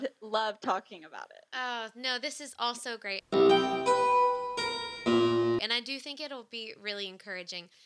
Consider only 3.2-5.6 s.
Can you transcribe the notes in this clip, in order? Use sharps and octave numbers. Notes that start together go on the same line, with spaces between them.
C2
G5
B4
A#4
A#2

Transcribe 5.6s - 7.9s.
And I do think it'll be really encouraging.